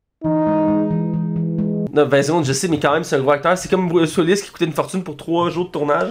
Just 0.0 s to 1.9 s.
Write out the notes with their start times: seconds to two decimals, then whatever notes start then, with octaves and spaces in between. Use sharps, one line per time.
0.23 E3 D#4
0.47 G#3
0.68 G#3
0.91 E3
1.14 E3
1.36 E3
1.58 G#3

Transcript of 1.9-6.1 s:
Non, 20 secondes, je sais, mais quand même, c'est un gros acteur. C'est comme Bruce Willis qui coûtait une fortune pour 3 jours de tournage.